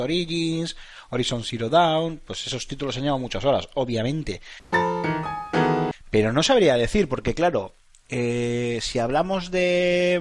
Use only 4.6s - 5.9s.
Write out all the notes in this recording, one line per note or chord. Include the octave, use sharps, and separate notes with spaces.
F3 A4 A#5 B5 A6
D#3 E3 C#7
G#5 D#6
D#3 E3 B3 F#4 G#4 A4